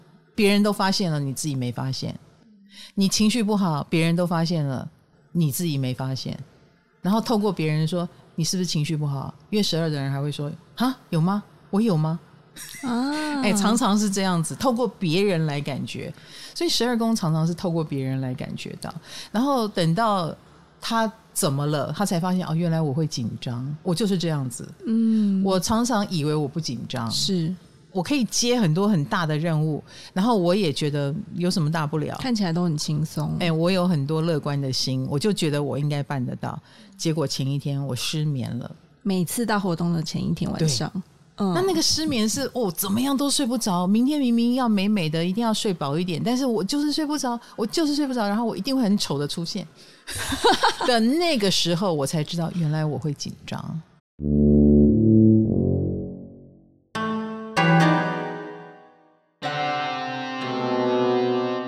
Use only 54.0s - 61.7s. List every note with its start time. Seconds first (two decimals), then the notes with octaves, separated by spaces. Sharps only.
54.21 D2
54.88 A2
55.43 F#1
56.95 A3
57.57 E3 F#3 G4 B4 C#5
57.80 B3 D#4 F#4 G#4 D5
59.43 D3 C4 G4 C5 F#5
60.41 B2 A3 A#3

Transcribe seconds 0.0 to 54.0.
别人都发现了，你自己没发现；你情绪不好，别人都发现了。你自己没发现，然后透过别人说你是不是情绪不好？月十二的人还会说啊，有吗？我有吗？啊，哎，常常是这样子，透过别人来感觉，所以十二宫常常是透过别人来感觉到，然后等到他怎么了，他才发现哦，原来我会紧张，我就是这样子。嗯，我常常以为我不紧张，是。我可以接很多很大的任务，然后我也觉得有什么大不了，看起来都很轻松。哎，我有很多乐观的心，我就觉得我应该办得到。结果前一天我失眠了，每次到活动的前一天晚上，嗯，那那个失眠是哦，怎么样都睡不着。明天明明要美美的，一定要睡饱一点，但是我就是睡不着，我就是睡不着，然后我一定会很丑的出现。的那个时候，我才知道原来我会紧张。